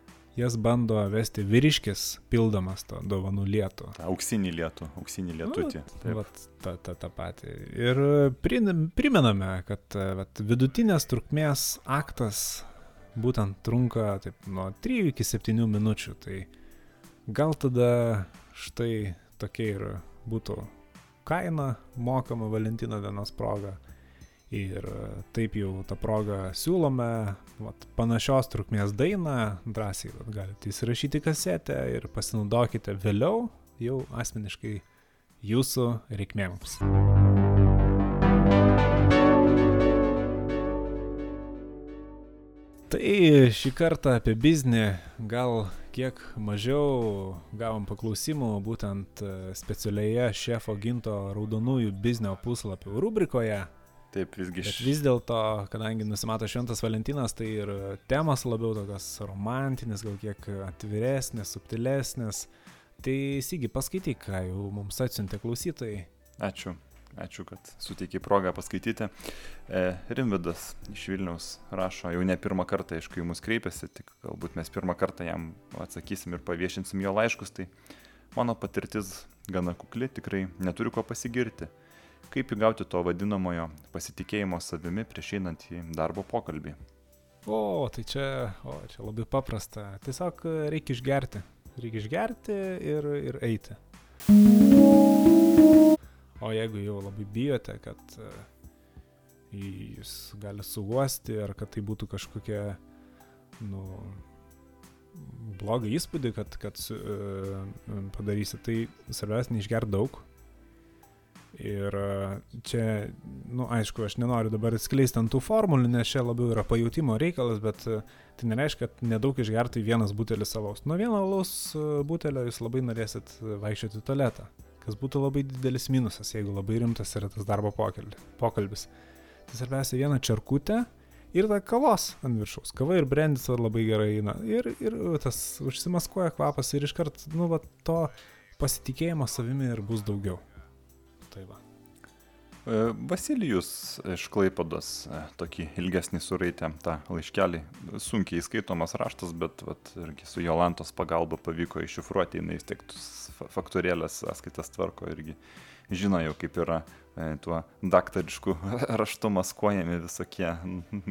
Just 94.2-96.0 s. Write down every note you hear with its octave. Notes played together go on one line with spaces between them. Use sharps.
G#3
A#3
C#4
C#4
D#4
D#4
E4
D#4
D#4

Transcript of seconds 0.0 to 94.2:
jas bando vesti vyriškis, pildamas to dovanų lietų. auksinį lietų, auksinį lietutį. Nu, vat, ta, ta, ta pati. Ir primename, kad vat, vidutinės trukmės aktas būtent trunka taip, nuo 3 iki 7 minučių. Tai gal tada štai tokia ir būtų kaina mokama Valentino dienos proga. Ir e, taip jau tą progą siūlome vat, panašios trukmės dainą, drąsiai vat, galite įsirašyti kasetę ir pasinaudokite vėliau jau asmeniškai jūsų reikmėms. Tai šį kartą apie biznį gal kiek mažiau gavom paklausimų būtent e, specialioje šefo ginto raudonųjų biznio puslapių rubrikoje. Taip, visgi Bet vis dėlto, kadangi nusimato šventas Valentinas, tai ir temos labiau tokios romantinės, gal kiek atviresnės, subtilesnės. Tai įsigy paskaityk, ką jau mums atsiuntė klausytojai. Ačiū. Ačiū, kad suteikiai progą paskaityti. E, Rimvidas iš Vilniaus rašo, jau ne pirmą kartą, aišku, į mus kreipiasi, tik galbūt mes pirmą kartą jam atsakysim ir paviešinsim jo laiškus. Tai mano patirtis gana kukli, tikrai neturiu ko pasigirti. Kaip įgauti to vadinamojo pasitikėjimo savimi prieš einant į darbo pokalbį? O, tai čia, o, čia labai paprasta. Tiesiog reikia išgerti. Reikia išgerti ir, ir eiti.